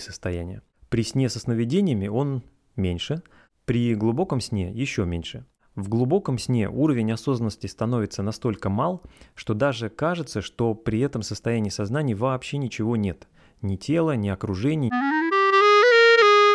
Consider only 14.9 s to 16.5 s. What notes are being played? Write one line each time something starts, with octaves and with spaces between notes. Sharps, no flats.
B3
C#4
D#4
E4
G4
G4
G#4
B4
A#4
A#4
G#4